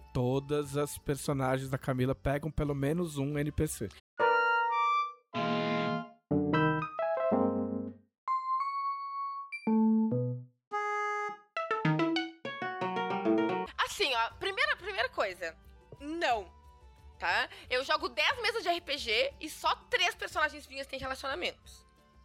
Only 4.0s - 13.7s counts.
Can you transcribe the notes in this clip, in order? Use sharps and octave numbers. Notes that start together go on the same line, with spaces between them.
A#4 B4 D5 A#5 F6
D6
B2 E3 G#3 A#3 F5 C6
F#2 D3
C2 D#3 B5 E6 G6
D#6
E5 G#5
C5 E5
G2 G#3 A#3 C4
C6
C#6
D7
A3
B2
G#4
E5
A4
D#3
E4
F#5
C#5
F#4
F#3
A#4
G3
A2
A#4
F#3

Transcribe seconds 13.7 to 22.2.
Assim, ó, primeira, primeira coisa, não. Tá? Eu jogo 10 mesas de RPG e só três personagens minhas têm relacionamentos.